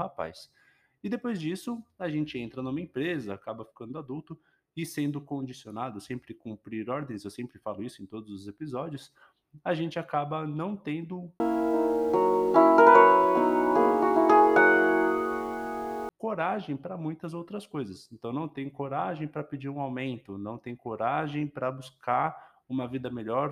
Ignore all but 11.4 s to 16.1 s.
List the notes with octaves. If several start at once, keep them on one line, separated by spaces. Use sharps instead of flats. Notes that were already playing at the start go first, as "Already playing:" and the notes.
Already playing: A#3 C#4 E4 E5
D#4
F#3
C#4 E4
A#4
B4
F#3 C#5
B3 D#4
A#3 G#4
F#4
E4
G#4
F#3 F#5